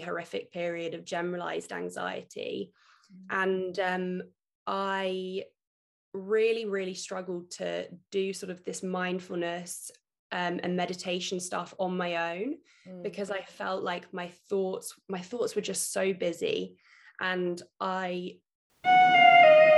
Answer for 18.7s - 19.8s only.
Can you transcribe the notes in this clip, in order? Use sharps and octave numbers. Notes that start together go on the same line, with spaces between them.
F#5
F5
D#5